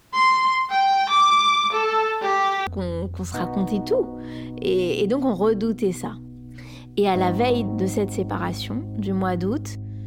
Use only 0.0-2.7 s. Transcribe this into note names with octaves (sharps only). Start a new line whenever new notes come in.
C6
G5
D6
A4
G4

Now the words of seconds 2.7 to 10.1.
qu'on se racontait tout. Et, donc on redoutait ça. Et à la veille de cette séparation du mois d'août,